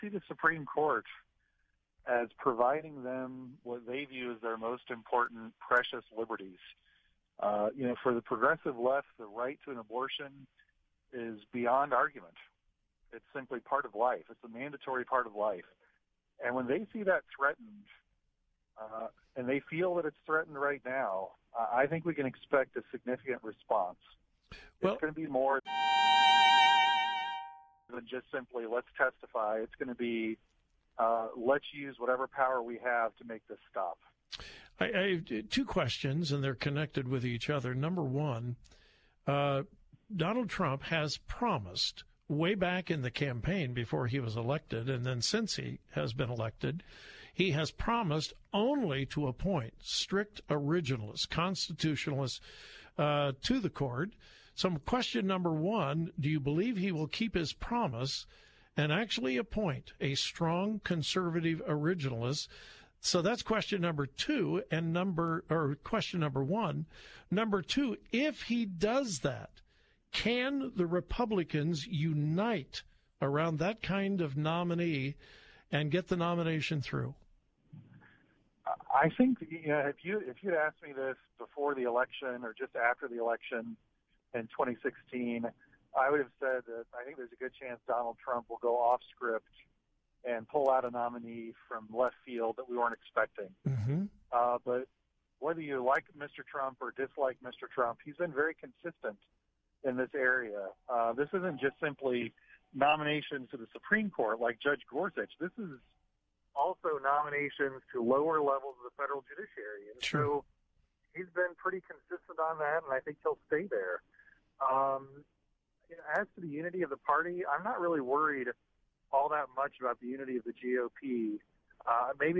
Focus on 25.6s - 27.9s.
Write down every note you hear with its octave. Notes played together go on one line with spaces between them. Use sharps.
G5 A#5